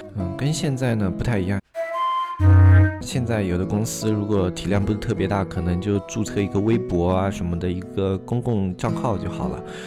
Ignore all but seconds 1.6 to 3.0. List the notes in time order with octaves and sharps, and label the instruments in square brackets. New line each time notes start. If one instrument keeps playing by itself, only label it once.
[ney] E5
C6
[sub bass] F#2 [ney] D#4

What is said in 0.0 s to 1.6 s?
嗯，跟现在呢不太一样。